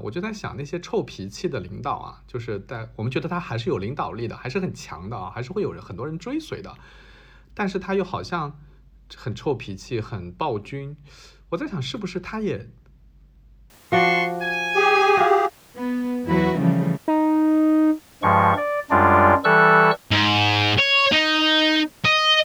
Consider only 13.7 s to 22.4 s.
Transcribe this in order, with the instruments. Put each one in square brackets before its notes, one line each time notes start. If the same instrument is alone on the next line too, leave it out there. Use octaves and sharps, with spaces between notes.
[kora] F3 F#4 D5 [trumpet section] D4 C6 C#6
[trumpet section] G#5
[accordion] G4 G#4
[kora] F4 F#4
[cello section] B3
E2 F#3 E4 F#4 B4
C#3 E3 F3 G3 A3
[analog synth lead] D#4
[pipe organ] G2 F3 G#3 C#6
D5
F#2 G3 G#3 D4 F4 D5
E3 G3 A4 C#6 E6 F#6
[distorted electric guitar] G#2
C#5
D#4
D#5